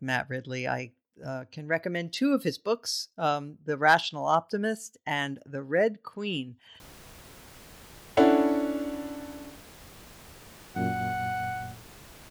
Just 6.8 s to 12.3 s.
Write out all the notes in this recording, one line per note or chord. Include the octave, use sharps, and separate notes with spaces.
C#4 D4 E4 A4 F#5
F#2 A#2 F#5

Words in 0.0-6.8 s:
Matt Ridley. I can recommend two of his books, um, The Rational Optimist and The Red Queen.